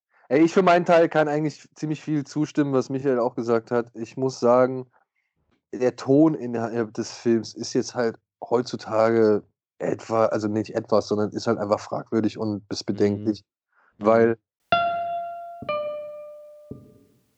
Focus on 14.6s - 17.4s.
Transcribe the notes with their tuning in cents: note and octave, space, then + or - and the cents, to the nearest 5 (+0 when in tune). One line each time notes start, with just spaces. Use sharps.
F5 -25
D5 +25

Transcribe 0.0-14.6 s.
Ey, ich für meinen Teil kann eigentlich ziemlich viel zustimmen, was Michael auch gesagt hat. Ich muss sagen, der Ton innerhalb des Films ist jetzt halt heutzutage etwa, also nicht etwas, sondern ist halt einfach fragwürdig und ist bedenklich. Mhm. Weil